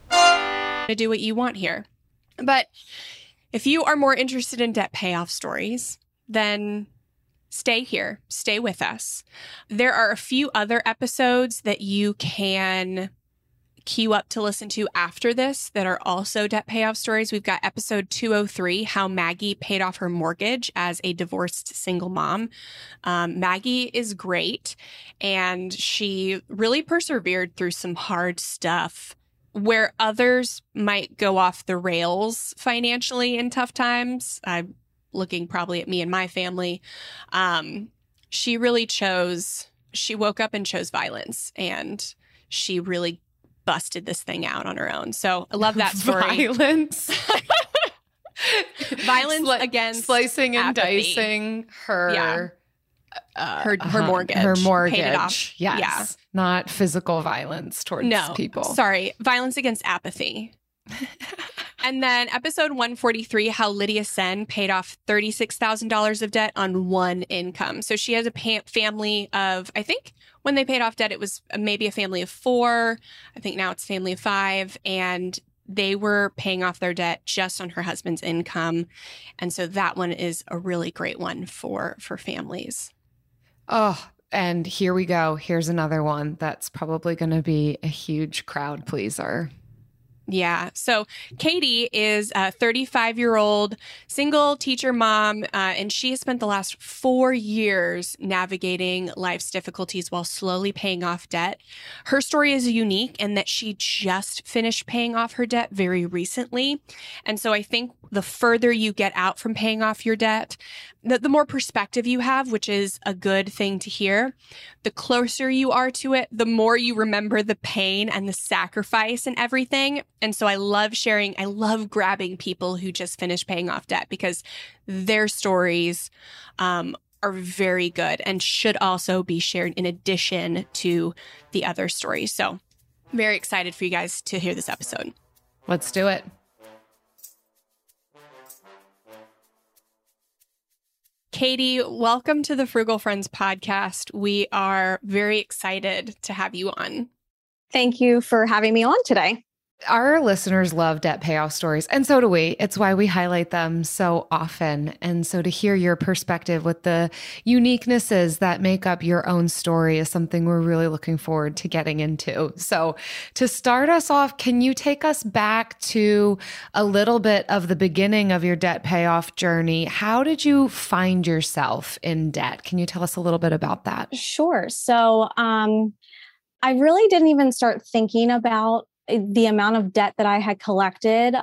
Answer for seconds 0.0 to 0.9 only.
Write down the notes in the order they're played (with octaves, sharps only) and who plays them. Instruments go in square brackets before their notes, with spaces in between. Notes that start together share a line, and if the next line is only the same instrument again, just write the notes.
[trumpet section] B3 D4 F4 G4 F5